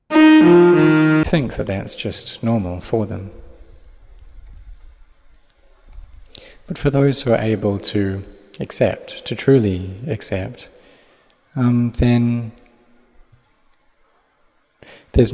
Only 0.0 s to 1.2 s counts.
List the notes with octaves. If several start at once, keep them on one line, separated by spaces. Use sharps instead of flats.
D#4
F3
D#3